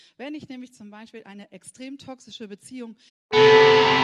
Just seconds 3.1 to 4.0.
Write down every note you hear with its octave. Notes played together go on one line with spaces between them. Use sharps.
C3 B3 A4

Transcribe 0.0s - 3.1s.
Wenn ich nämlich zum Beispiel eine extrem toxische Beziehung